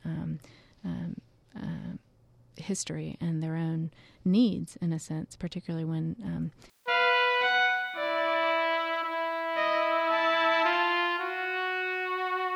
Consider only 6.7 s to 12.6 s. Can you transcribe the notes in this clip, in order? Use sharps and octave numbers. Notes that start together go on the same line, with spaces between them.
B4 F5
F#5
E4 D5
E4
D#5
A5
F4
F#4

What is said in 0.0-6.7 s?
Um, um uh, history and their own needs, in a sense, particularly when um,